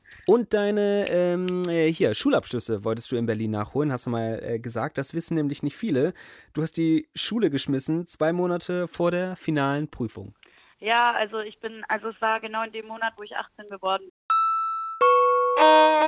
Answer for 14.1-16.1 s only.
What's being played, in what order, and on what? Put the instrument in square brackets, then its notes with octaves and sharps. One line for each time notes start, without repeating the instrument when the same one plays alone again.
[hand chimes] E6
B4 C#6
[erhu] D#4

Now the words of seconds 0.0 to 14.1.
Und deine ähm, äh, hier Schulabschlüsse wolltest du in Berlin nachholen, hast du mal äh, gesagt. Das wissen nämlich nicht viele. Du hast die Schule geschmissen, zwei Monate vor der finalen Prüfung. Ja, also ich bin, also es war genau in dem Monat, wo ich 18 geworden